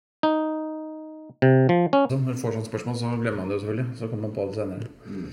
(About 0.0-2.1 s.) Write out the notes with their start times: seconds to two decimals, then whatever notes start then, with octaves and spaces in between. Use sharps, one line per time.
0.23 D#4
1.42 C3
1.69 F3
1.93 C#4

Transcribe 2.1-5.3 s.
sånn. Når du får sånt spørsmål, så glemmer man det jo selvfølgelig. Så kommer man på det senere.